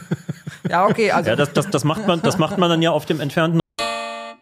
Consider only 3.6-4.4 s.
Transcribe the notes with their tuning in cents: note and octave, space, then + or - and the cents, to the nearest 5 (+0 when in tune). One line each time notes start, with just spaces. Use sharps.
A#3 -35 D4 -5